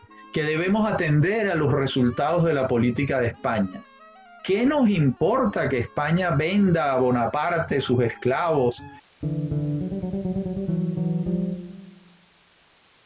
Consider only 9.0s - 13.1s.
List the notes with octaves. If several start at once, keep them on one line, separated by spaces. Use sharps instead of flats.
D3 E3
D3 E3
F#3
G3
F#3
G3
F#3
G3
F#3
G3
E3 F#3
E3 F#3
F3 G3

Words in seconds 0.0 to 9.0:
que debemos atender a los resultados de la política de España. ¿Qué nos importa que España venda a Bonaparte sus esclavos